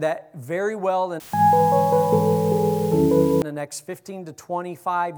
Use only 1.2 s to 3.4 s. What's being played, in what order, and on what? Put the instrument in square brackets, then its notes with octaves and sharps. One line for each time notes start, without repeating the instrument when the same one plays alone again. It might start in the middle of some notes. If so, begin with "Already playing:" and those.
[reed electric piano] G#2 E3 G#3 G#5
B4
C#5
B4
G#2 E3 G#3 A4
G#4
E2 D#3 F#3 C#4 E4 A4
B4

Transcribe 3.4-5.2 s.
the next 15 to 25